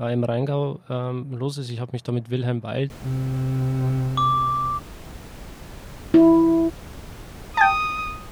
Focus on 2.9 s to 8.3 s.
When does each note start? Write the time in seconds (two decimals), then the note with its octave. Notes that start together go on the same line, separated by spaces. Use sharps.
3.04 C3
4.17 D6
6.14 E4
7.57 G5 A5 D#6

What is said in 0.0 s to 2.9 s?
äh, im Rheingau ähm, los ist, ich habe mich da mit Wilhelm Weil